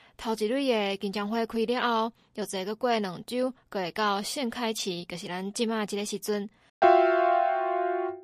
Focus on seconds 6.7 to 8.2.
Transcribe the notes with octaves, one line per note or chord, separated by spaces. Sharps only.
F4 F#4 E5 F5 G5